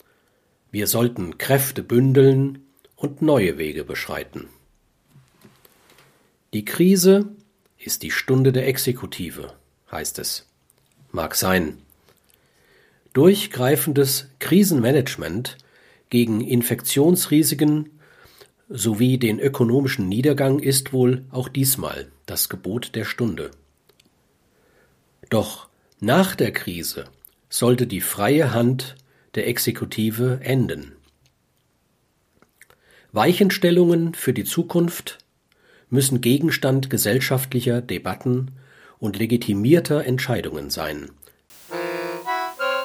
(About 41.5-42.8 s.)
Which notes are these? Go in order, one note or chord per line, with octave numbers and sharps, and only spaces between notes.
E3 F3 A#4
E4 F#4 B5
C4 C#5 F6